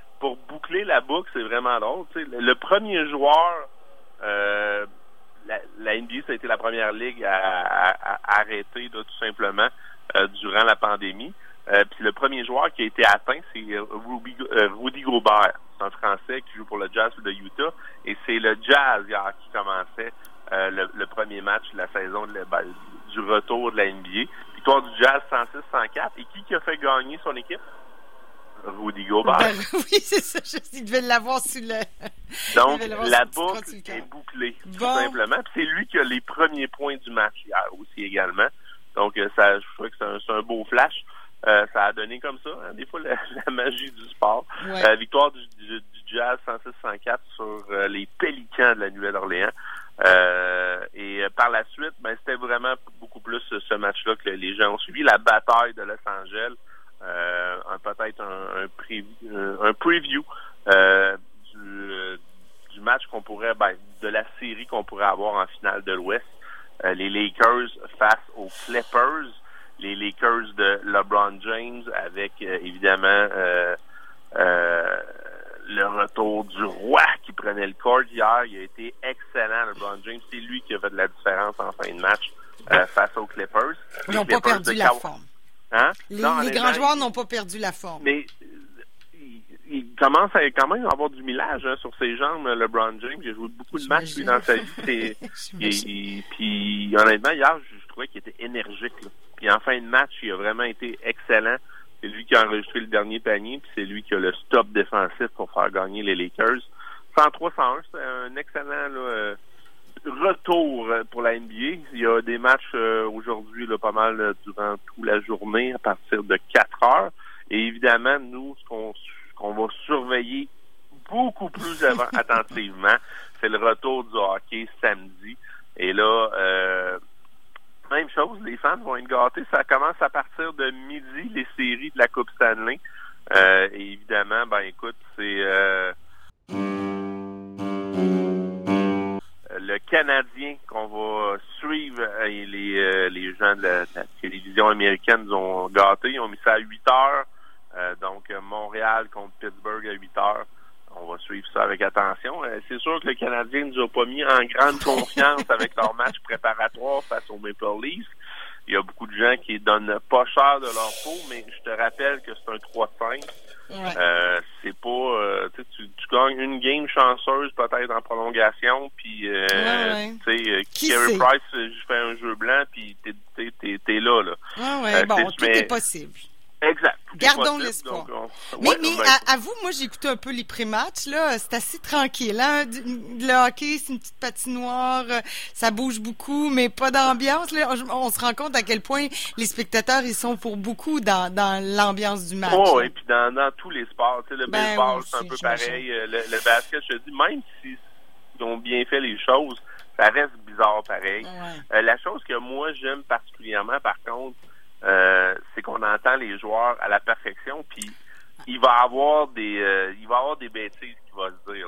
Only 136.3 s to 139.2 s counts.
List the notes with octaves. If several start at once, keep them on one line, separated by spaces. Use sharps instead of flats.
G2
G2
F#2
G2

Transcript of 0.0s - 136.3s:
pour boucler la boucle, c'est vraiment drôle. Le, premier joueur, la, la NBA, ça a été la première ligue à, à- à arrêter là, tout simplement durant la pandémie. Euh, puis le premier joueur qui a été atteint, c'est euh, Ruby, euh, Rudy Gobert. C'est un Français qui joue pour le Jazz de Utah. Et c'est le Jazz hier qui commençait euh, le, le premier match de la saison de la- ben, du retour de la NBA. Victoire du Jazz 106-104. Et qui qui a fait gagner son équipe? Rudy Gobert. Ben, oui, c'est ça. Je, il devait l'avoir sur le. Donc, la boucle est bouclée, tout Bon. simplement. Puis c'est lui qui a les premiers points du match hier aussi également. Donc, euh, ça, je trouvais que c'est un, c'est un beau flash. Euh, ça a donné comme ça, hein, des fois, la, la magie du sport. Ouais. Euh, victoire du, du, du Jazz 106-104 sur euh, les Pélicans de la Nouvelle-Orléans. Euh, et euh, par la suite, ben, c'était vraiment beaucoup plus ce match-là que les gens ont suivi. La bataille de Los Angeles, euh, un- peut-être un, un, preview, un, preview euh, du, du match qu'on pourrait, ben, de la série qu'on pourrait avoir en finale de l'Ouest. Euh, les Lakers face aux Clippers. De LeBron James avec euh, évidemment euh, euh, le retour du roi qui prenait le court hier. Il a été excellent, LeBron James. C'est lui qui a fait de la différence en fin de match euh, face aux Clippers. Ils n'ont pas perdu la forme. Hein? Les, Non, les grands joueurs n'ont pas perdu la forme. mais il, il commence à quand même avoir du millage hein, sur ses jambes, LeBron James. Il a joué beaucoup de matchs lui, dans sa vie. Il- puis honnêtement, hier, je, je trouvais qu'il était énergique. là. Puis en fin de match, il a vraiment été excellent. C'est lui qui a enregistré le dernier panier, puis c'est lui qui a le stop défensif pour faire gagner les Lakers. 103-101, c'est un excellent là, euh, retour euh, pour la NBA. Il y a des matchs euh, aujourd'hui, pas mal durant toute la journée, à partir de 4 heures. Et évidemment, nous, ce qu'on va surveiller beaucoup plus attentivement, c'est le retour du hockey samedi. Et là, euh, même chose, les fans vont être gâtés. Ça commence à partir de midi, les séries de la Coupe Stanley. Euh, et évidemment, ben écoute, c'est euh,